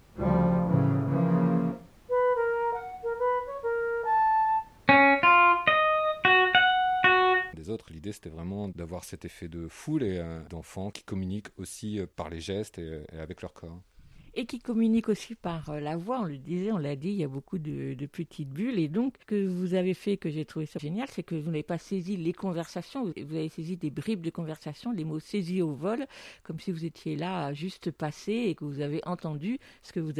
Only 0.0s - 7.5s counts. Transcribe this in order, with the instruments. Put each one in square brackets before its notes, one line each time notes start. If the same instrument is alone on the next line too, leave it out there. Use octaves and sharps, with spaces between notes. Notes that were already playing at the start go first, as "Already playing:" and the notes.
[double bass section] D2 C#3 F3 G3
A2 C#3 E3 F#3
C#3 E3 F3 A#3
[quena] B4
A#4
F#5
A#4
B4
C#5
A#4
A5
[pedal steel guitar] C#4
F4
D#5
F#4
F#5
F#4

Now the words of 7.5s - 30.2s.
des autres. L'idée c'était vraiment d'avoir cet effet de foule et euh, d'enfants qui communiquent aussi par les gestes et avec leur corps et qui communique aussi par euh, la voix. On le disait, on l'a dit, il y a beaucoup de, petites bulles. Et donc, ce que vous avez fait, que j'ai trouvé ça génial, c'est que vous n'avez pas saisi les conversations, vous avez saisi des bribes de conversation, les mots saisis au vol, comme si vous étiez là juste passer et que vous avez entendu ce que vous